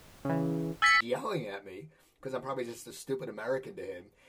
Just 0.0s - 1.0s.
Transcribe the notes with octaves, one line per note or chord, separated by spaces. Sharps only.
C#3 E3
G#5 E6 A6 B6 C#7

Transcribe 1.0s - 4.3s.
yelling at me because I'm probably just a stupid American to him.